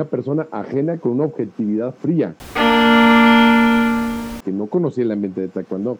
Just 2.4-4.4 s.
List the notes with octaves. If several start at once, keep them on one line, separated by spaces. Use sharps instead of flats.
A#3 D4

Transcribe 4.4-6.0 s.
que no conocía el ambiente de Taekwondo,